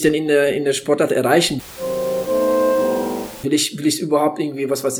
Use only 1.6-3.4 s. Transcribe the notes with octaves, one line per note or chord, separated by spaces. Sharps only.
C3 D#3 F#3 C5
B2 A3 D#4 C5
A2 G3 B3 D#4